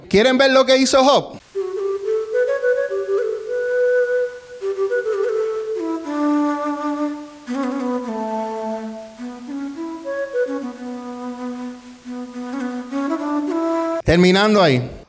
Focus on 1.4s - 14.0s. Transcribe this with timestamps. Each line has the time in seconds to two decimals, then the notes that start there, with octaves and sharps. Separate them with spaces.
1.55 G4
1.62 F#4
1.76 A4
1.79 G4
2.04 A4
2.33 B4
2.47 C#5
2.62 B4
2.76 C#5
2.90 G4
3.07 G4
3.18 B4
3.22 A4
3.48 B4
4.61 G4
4.76 G4
4.90 B4
5.04 A4
5.14 G4
5.24 B4
5.29 A4
5.75 F#4
5.80 E4
6.04 D4
7.47 B3
7.55 C#4
7.64 B3
7.72 C#4
7.80 B3
8.04 B3
8.08 A3
9.18 B3
9.47 D4
9.51 C#4
9.76 E4
10.04 C#5
10.33 B4
10.47 C#4
10.62 B3
10.76 B3
12.04 B3
12.32 B3
12.53 C#4
12.61 B3
12.90 C#4
13.09 E4
13.18 D4
13.47 F#4
13.51 E4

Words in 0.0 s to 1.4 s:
¿Quieren ver lo que hizo Job?